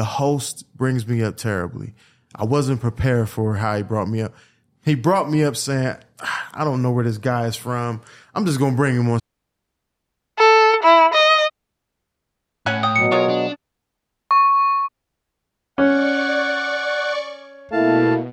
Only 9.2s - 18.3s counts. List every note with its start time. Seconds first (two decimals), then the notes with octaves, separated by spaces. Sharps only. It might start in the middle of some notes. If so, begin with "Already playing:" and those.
10.38 A4
10.83 E4
11.13 D#5
12.66 A2 C#4 F#5 G#5 F#6
12.83 G5 D#6
12.96 B2 F#3 C#7
13.12 G#3 F4 A#4 C#5
13.29 D4
14.31 C#6
15.78 C#4 D5 F#5 C#6
17.72 B2 A3 A#3 E4 F5 A5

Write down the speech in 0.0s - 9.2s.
host brings me up terribly. I wasn't prepared for how he brought me up. He brought me up saying, "I don't know where this guy is from. I'm just gonna bring him on